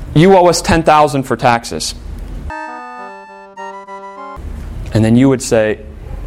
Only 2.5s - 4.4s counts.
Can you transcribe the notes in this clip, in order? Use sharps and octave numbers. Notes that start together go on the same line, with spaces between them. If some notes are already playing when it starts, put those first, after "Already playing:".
Already playing: D#4 A5
B3
G3
G3
G3 A#5
B5
G3 B5
B5
C#4 C6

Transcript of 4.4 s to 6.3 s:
And then you would say,